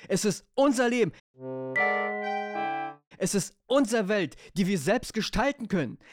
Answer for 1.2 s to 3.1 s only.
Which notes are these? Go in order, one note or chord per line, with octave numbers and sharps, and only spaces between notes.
C3
G#3 A4 A#4 D5 F#5 B6
G5
D3 E4 G5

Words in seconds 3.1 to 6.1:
Es ist unsere Welt, die wir selbst gestalten können.